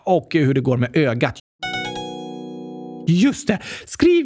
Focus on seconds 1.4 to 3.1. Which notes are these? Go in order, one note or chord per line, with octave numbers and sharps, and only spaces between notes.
D#3 F#3 B3 F#5
F#5
G#5
G#5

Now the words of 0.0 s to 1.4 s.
och hur det går med ögat.